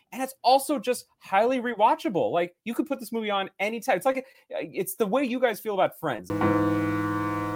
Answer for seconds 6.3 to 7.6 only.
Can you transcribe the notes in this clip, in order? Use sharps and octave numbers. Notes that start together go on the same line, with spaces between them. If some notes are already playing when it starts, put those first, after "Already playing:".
Already playing: G#2 E3
G#2 E3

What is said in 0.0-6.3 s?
and it's also just highly rewatchable. Like, you could put this movie on anytime. It's like uh, it's the way you guys feel about Friends.